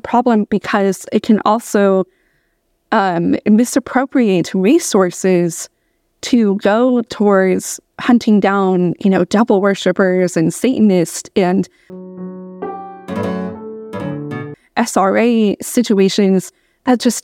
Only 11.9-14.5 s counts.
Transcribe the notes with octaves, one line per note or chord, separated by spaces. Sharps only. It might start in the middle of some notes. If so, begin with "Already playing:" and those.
Already playing: F#3
F#3
G4
F#2 A3
G2
F#2
A4
G2
F#2 D3
B2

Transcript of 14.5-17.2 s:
SRA situations that just